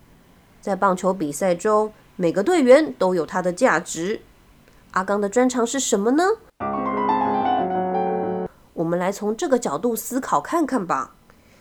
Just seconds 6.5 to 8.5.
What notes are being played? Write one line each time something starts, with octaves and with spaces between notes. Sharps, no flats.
C#2 D6
C#6
C4
C6
G#3 B5
C4 A5
G#5
C#2
G5
C#2 F#5
F#3 F5
F#5
F#3
A3 G5
A3
F#3